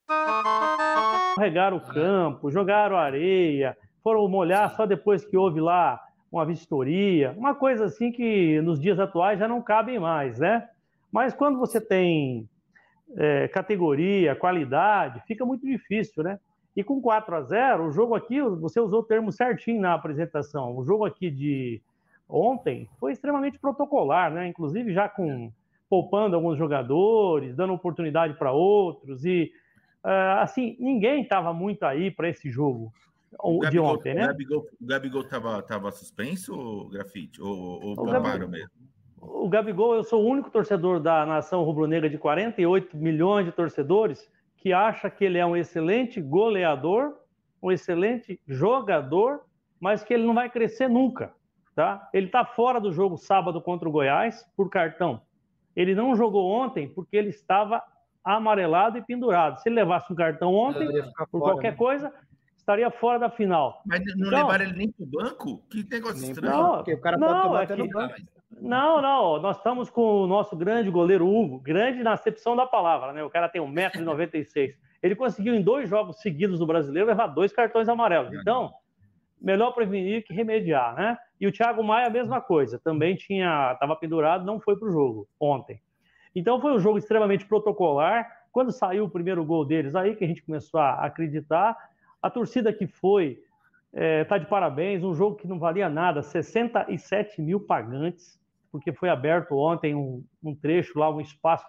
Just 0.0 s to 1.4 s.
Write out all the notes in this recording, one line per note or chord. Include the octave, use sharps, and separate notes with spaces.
D#4 D#6
A3 D#6
A3 C6
D#4 C6
D#4 A5
A3 C#6
F#4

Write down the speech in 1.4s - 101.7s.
regaram o campo, jogaram areia, foram molhar só depois que houve lá uma vistoria, uma coisa assim que nos dias atuais já não cabem mais, né? Mas quando você tem é, categoria, qualidade, fica muito difícil, né? E com 4 a 0 o jogo aqui, você usou o termo certinho na apresentação, o jogo aqui de ontem foi extremamente protocolar, né? Inclusive já com poupando alguns jogadores, dando oportunidade para outros e uh, assim ninguém estava muito aí para esse jogo o de Gabigol, ontem, né? O Gabigol, estava tava suspenso, Grafite? Ou, ou pouparam mesmo? O Gabigol, eu sou o único torcedor da nação rubro-negra de 48 milhões de torcedores que acha que ele é um excelente goleador, um excelente jogador, mas que ele não vai crescer nunca, tá? Ele está fora do jogo sábado contra o Goiás por cartão. Ele não jogou ontem porque ele estava amarelado e pendurado. Se ele levasse um cartão ontem, por fora, qualquer né? coisa, estaria fora da final. Mas não então, levaram ele nem para o banco? Que negócio estranho. Não, porque o cara não, pode tomar é no banco. Não, não, nós estamos com o nosso grande goleiro Hugo, grande na acepção da palavra, né? O cara tem 1,96m. Ele conseguiu em dois jogos seguidos do brasileiro levar dois cartões amarelos. Então, melhor prevenir que remediar, né? E o Thiago Maia, a mesma coisa, também tinha, estava pendurado, não foi para o jogo ontem. Então foi um jogo extremamente protocolar. Quando saiu o primeiro gol deles, aí que a gente começou a acreditar. A torcida que foi é, tá de parabéns, um jogo que não valia nada, 67 mil pagantes, porque foi aberto ontem um, um trecho lá, um espaço